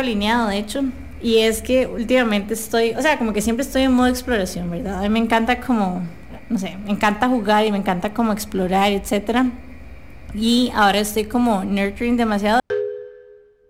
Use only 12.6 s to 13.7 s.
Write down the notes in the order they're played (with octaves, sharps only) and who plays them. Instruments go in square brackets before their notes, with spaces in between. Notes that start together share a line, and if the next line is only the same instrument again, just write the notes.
[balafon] G#4 B4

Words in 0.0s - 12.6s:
alineado, de hecho, y es que últimamente estoy, o sea, como que siempre estoy en modo exploración, ¿verdad? A mí me encanta como no sé, me encanta jugar y me encanta como explorar, etcétera. Y ahora estoy como nurturing demasiado